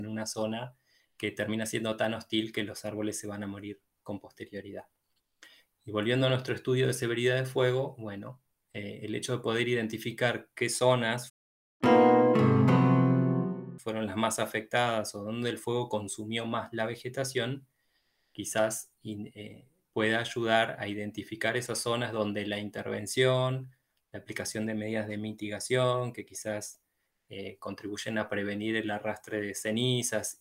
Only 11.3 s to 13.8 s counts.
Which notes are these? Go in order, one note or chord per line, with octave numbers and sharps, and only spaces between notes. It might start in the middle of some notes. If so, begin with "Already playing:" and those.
B2 A#3 B3 D#4 F4
G#2 C3 A3
F3 F#3 B3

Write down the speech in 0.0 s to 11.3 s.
en una zona que termina siendo tan hostil que los árboles se van a morir con posterioridad. Y volviendo a nuestro estudio de severidad de fuego, bueno, eh, el hecho de poder identificar qué zonas